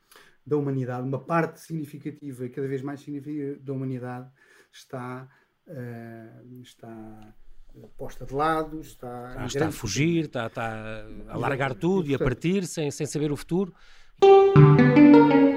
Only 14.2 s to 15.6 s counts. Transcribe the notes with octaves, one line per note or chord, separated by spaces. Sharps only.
G4
D3
B3
D4
A#4
C#4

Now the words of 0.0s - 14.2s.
da humanidade, uma parte significativa, cada vez mais significativa da humanidade, está, uh, está eh, posta de lado, está, ah, está a fugir, está, está, a largar tudo e a partir sem, sem saber o futuro,